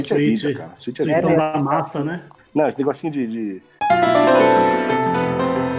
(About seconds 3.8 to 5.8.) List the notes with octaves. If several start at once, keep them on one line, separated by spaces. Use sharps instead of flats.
G#5
B1 F4 F5
B2 E4 E5
D4 D5
B2 C4 C5
B4
B1 A4
B1
B2
C3 A4
F2
B3 B4
F1
F1 C4 C5
C3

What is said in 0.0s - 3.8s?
Switch é Switch. vida, cara. Switch é Switch vida. não dá massa, né? Não, esse negocinho de, de